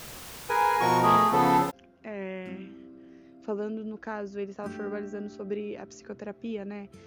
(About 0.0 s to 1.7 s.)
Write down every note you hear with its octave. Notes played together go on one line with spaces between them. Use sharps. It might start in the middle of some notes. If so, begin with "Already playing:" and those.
G#4 A#4 B4 G#5
B2 F3 F#4 A#4 C#6
A3 G#4
C#3 F3 B3 A4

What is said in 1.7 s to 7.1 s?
é, falando no caso, ele estava formalizando sobre a psicoterapia, né?